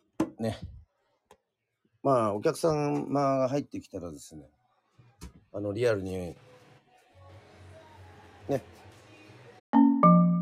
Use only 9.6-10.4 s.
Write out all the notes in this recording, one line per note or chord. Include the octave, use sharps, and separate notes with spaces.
A#3 C#4
F3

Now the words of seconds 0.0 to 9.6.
ね。まあお客様が入ってきたらですねあのリアルにね。